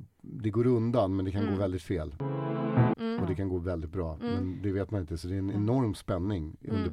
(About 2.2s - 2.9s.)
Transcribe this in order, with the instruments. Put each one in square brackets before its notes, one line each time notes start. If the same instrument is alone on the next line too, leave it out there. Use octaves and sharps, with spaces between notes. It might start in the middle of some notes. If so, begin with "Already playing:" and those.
Already playing: [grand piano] C#3 [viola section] E3 A3 C4 E4
[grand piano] B2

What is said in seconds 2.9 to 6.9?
Mm. Och det kan gå väldigt bra. Mm. Men det vet man inte. Så det är en enorm spänning under mm.